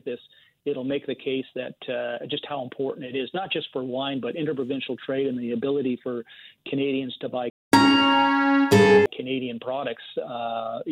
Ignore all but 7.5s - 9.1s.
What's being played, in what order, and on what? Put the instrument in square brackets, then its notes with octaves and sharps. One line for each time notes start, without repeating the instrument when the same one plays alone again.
[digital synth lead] C#4 [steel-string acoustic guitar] A#5
[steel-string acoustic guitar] G2 G#4 A4